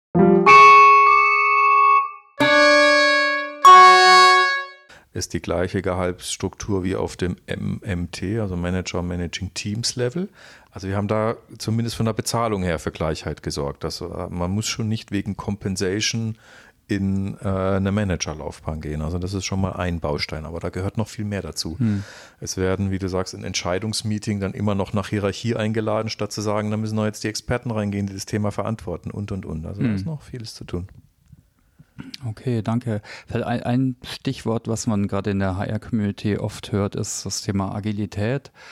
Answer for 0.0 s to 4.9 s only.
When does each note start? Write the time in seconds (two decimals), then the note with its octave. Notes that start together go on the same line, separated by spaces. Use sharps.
0.15 F3 G3
0.46 G#4 C#6 C#7 D7 E7
1.07 D6
2.40 D4 C#5
3.65 F#4 C#5 C#6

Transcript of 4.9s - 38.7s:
ist die gleiche Gehaltsstruktur wie auf dem MMT, also Manager Managing Teams Level. Also wir haben da zumindest von der Bezahlung her für Gleichheit gesorgt. Dass, äh, man muss schon nicht wegen Compensation in äh, eine Managerlaufbahn gehen. Also das ist schon mal ein Baustein, aber da gehört noch viel mehr dazu. Hm. Es werden, wie du sagst, in Entscheidungsmeeting dann immer noch nach Hierarchie eingeladen, statt zu sagen, da müssen noch jetzt die Experten reingehen, die das Thema verantworten und und und. Also hm. da ist noch vieles zu tun. Okay, danke. Ein Stichwort, was man gerade in der HR-Community oft hört, ist das Thema Agilität.